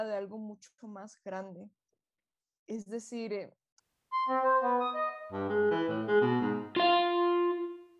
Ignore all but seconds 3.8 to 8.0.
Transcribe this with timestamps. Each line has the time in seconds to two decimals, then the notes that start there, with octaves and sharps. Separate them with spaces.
4.12 C6
4.28 C4
4.43 C5
4.62 B3
4.80 D#6
4.94 D#5
5.32 G2
5.49 G#3
5.71 E3
5.89 A2
6.08 G#3
6.21 B2
6.41 G#2
6.76 F4 F5